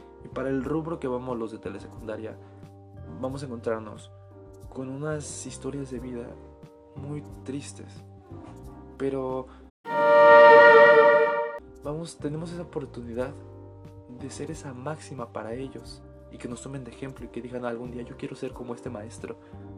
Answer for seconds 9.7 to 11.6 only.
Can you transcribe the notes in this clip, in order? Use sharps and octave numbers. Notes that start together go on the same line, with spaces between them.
A#4 D5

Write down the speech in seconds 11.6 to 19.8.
vamos, tenemos esa oportunidad de ser esa máxima para ellos y que nos tomen de ejemplo y que digan algún día yo quiero ser como este maestro.